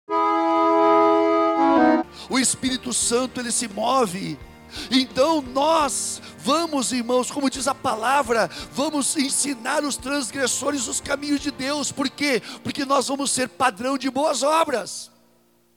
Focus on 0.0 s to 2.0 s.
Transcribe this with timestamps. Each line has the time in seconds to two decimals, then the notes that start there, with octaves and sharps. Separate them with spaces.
0.10 E4 G#4
1.58 C#4 E4
1.75 B3 D#4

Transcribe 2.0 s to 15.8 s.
o Espírito Santo ele se move. Então nós vamos, irmãos, como diz a palavra, vamos ensinar os transgressores os caminhos de Deus. Por quê? Porque nós vamos ser padrão de boas obras.